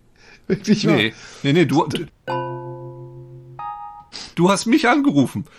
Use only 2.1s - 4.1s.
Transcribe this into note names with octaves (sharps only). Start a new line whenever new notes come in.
C3 F4 C5 A5 B5
G#5 A#5 D#6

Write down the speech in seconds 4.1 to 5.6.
du hast mich angerufen.